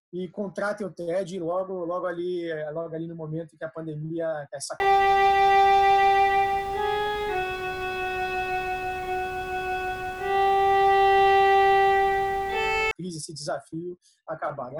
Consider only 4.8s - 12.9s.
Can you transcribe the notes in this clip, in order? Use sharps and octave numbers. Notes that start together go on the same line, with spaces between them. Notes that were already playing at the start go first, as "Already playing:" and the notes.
Already playing: G4
G#4
F#4
F#4
G4
A4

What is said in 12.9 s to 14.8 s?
crise, esse desafio acabarem.